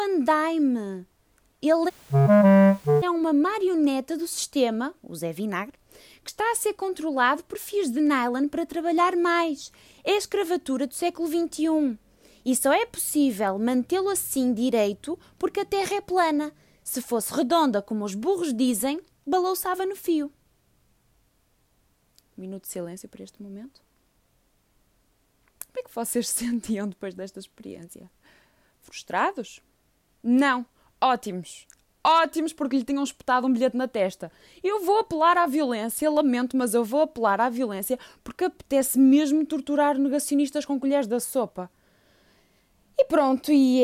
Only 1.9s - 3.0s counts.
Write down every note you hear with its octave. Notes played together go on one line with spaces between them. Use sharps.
C#3
G#3
G3
D3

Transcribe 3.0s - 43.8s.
é uma marioneta do sistema, o Zé Vinagre, que está a ser controlado por fios de nylon para trabalhar mais. É a escravatura do século XXI. E só é possível mantê-lo assim direito porque a Terra é plana. Se fosse redonda, como os burros dizem, balouçava no fio. Minuto de silêncio para este momento. Como é que vocês se sentiam depois desta experiência? Frustrados? Não. Ótimos. Ótimos porque lhe tinham espetado um bilhete na testa. Eu vou apelar à violência, lamento, mas eu vou apelar à violência porque apetece mesmo torturar negacionistas com colheres da sopa. E pronto, e